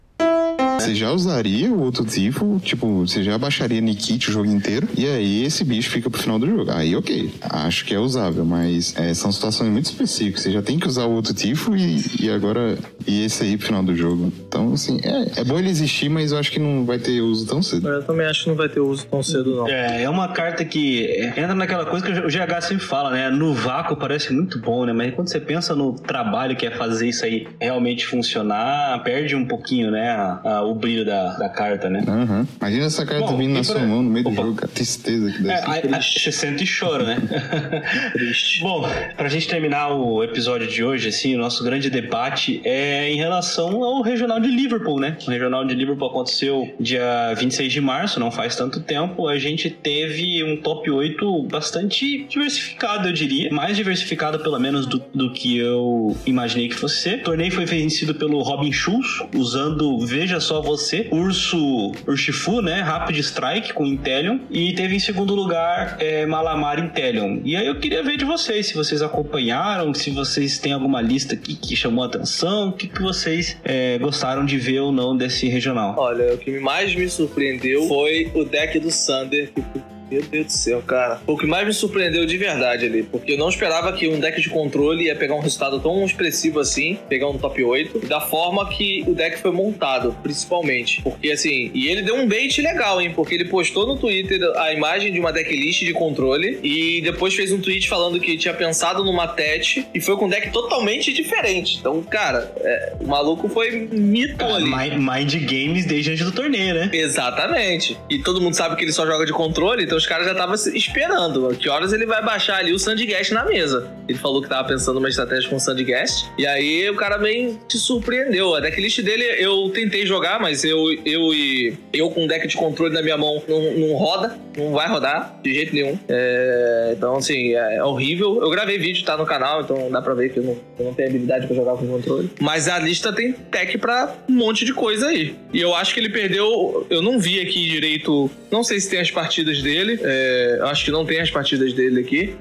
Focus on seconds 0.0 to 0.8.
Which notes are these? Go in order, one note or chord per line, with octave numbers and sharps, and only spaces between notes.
E4
C4